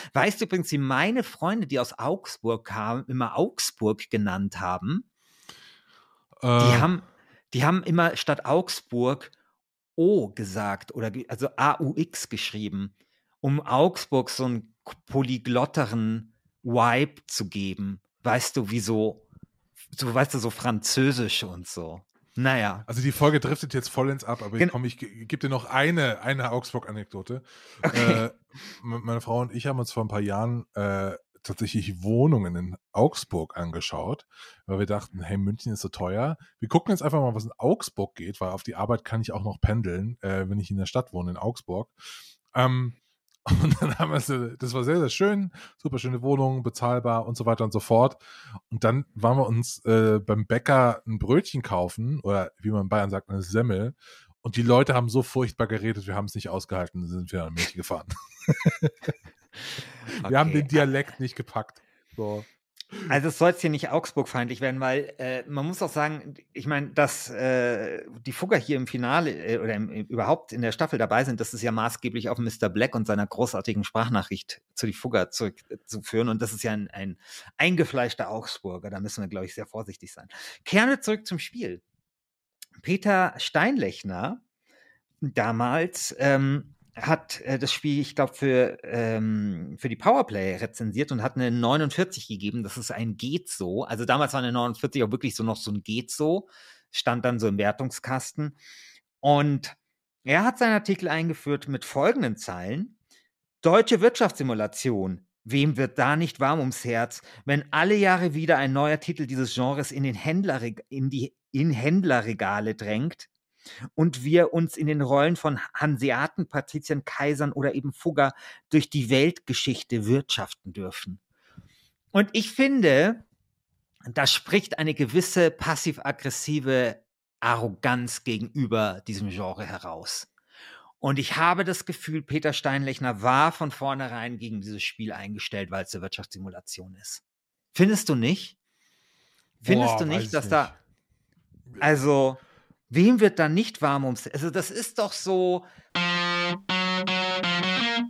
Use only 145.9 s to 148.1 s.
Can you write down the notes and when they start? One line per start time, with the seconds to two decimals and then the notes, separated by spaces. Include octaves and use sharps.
145.96 F3
146.70 F#3
147.08 F#3
147.44 F3
147.64 F#3
147.76 C4
147.81 A#3